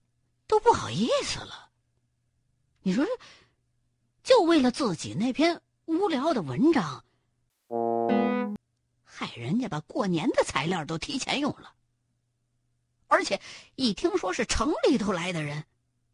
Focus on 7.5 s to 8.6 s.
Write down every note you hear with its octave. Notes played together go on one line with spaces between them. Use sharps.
A#2
G#3 B3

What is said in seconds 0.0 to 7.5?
都不好意思了。你说，就为了自己那篇无聊的文章，